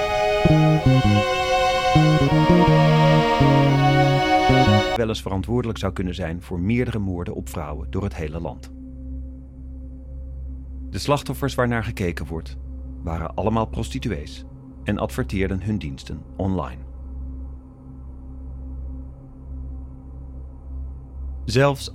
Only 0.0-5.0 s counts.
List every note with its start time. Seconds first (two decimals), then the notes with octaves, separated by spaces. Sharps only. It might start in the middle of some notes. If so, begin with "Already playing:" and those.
Already playing: G#4 D#5 F#5
0.45 F3
0.50 D#3
0.86 C3 F#4 C5 F#5
1.04 G#2
1.95 D#3
2.21 C#3
2.31 D#3 A#3 D#4 A#4 C#5
2.49 F3
2.67 D#3
3.40 C#3
3.76 D#4 F#4 C#5 F#5
4.49 C3
4.67 G#2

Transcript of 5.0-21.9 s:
wel eens verantwoordelijk zou kunnen zijn voor meerdere moorden op vrouwen door het hele land. De slachtoffers waarnaar gekeken wordt, waren allemaal prostituees en adverteerden hun diensten online. Zelfs